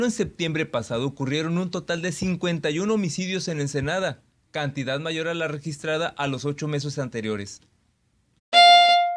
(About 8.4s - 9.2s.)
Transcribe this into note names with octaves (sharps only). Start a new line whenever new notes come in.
F5